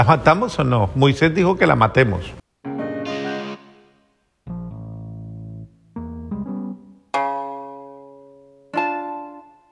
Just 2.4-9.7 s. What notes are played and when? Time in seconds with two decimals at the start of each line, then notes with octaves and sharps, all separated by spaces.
2.65 C#2 C#3 A#3
2.78 G2 A#2 D3 D#5
3.06 G#3 F4 D#5
3.25 F#5 F#6 G6
4.47 A#1 F3
4.71 A1
5.96 E2 A#3
6.31 C2 G3 G#3
6.46 G3 B3 C#4
7.14 C#3
8.73 D4 F4 A5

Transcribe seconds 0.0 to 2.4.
matamos o no? Moisés dijo que la matemos.